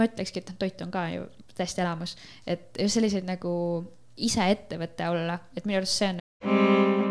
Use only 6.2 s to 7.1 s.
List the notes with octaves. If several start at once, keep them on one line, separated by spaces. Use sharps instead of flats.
G3 G#3 C4